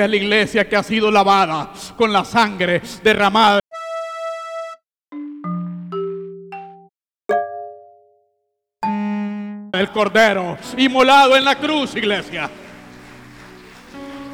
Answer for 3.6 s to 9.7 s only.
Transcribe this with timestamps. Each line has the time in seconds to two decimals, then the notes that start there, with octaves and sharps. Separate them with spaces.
3.73 E5
5.12 D4
5.44 F3
5.92 G4
6.52 G5
7.29 G#4 D5 F5
8.83 G#3 A5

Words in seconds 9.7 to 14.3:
del Cordero y molado en la cruz, iglesia.